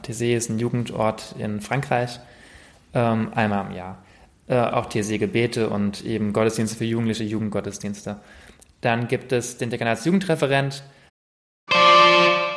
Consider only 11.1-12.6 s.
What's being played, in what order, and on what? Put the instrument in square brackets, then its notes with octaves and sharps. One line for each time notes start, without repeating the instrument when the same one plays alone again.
[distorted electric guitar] F3 C5 [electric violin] D5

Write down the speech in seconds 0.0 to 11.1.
TC ist ein Jugendort in Frankreich, ähm, einmal im Jahr. Äh, auch TC-Gebete und eben Gottesdienste für Jugendliche, Jugendgottesdienste. Dann gibt es den Dekanats Jugendreferent,